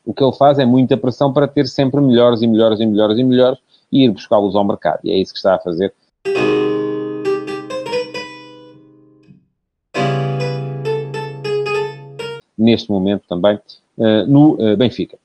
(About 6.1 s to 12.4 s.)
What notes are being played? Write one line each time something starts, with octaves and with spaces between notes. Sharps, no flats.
G4
C3 D#3 G#3 F#4
G4
G4
C5
A#4
B4
B4
C#3 E3 G3 B3 E4 C5
B4
A4
A4
G#4
G#4
A4
A#4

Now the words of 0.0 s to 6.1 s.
O que ele faz é muita pressão para ter sempre melhores e melhores e melhores e melhores e ir buscá-los ao mercado. E é isso que está a fazer